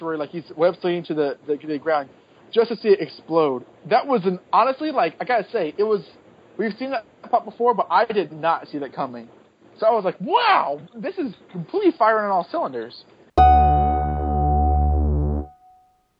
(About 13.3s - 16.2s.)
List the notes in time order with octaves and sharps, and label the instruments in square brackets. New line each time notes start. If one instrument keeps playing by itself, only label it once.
[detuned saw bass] D2 [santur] F#5 D#6